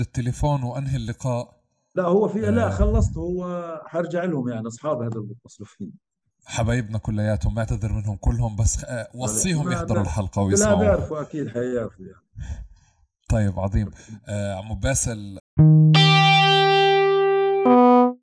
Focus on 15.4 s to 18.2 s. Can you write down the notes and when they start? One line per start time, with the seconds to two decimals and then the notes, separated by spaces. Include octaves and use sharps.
15.59 D#3
15.96 G4
17.65 B3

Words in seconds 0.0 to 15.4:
التليفون وأنهي اللقاء. لا هو في آه. لا خلصت هو حرجع لهم يعني أصحاب هذا فيه حبايبنا كلياتهم بعتذر منهم كلهم بس آه، وصيهم يحضروا الحلقة ويسمعوا. لا بيعرفوا أكيد حيعرفوا يعني. طيب عظيم. آه عمو باسل